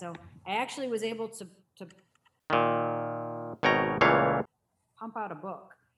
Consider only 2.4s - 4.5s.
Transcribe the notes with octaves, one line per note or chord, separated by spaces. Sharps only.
A#2 D#3
G#1 B2 C#5 G5 A#5
C#2 A#2 E3 A3 C#5 F5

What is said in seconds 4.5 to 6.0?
pump out a book.